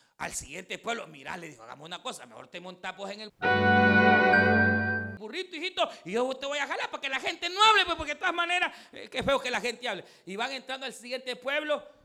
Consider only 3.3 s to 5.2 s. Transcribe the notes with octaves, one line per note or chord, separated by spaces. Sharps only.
G2 G3 A3 F#4 B4 F#5
G6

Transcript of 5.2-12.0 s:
burrito, hijito, y yo te voy a jalar para que la gente no hable, pues, porque de todas maneras, eh, qué feo que la gente hable. Y van entrando al siguiente pueblo,